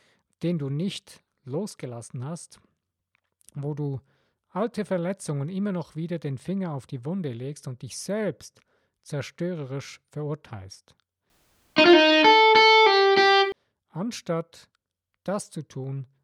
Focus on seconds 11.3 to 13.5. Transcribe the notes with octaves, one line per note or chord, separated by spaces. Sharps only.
D#4
F4
D#4
A4
A4
G4
G4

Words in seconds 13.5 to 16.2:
anstatt das zu tun,